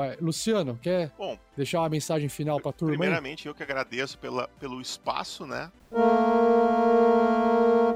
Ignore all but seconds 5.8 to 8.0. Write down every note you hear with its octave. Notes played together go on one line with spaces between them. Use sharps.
A3 A#3 A#4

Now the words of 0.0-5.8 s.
Vai. Luciano, quer Bom, deixar uma mensagem final pra turma? aí? primeiramente eu que agradeço pela, pelo espaço, né?